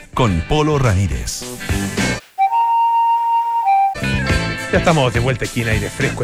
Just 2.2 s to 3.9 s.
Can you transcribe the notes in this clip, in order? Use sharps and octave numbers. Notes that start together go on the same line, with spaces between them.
G5
A#5
G5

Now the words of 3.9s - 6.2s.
Ya estamos de vuelta aquí en aire fresco.